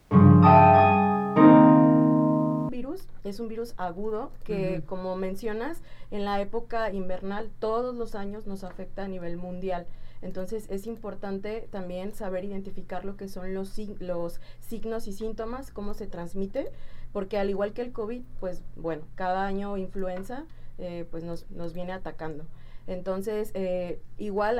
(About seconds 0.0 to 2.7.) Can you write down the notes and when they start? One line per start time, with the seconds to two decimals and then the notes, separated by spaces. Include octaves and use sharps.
0.11 G2 C#3 F3
0.42 E5 G5 A5 D#6
0.73 G#5 D#6 A6 D#7
1.36 D#3 A#3 C4 D#4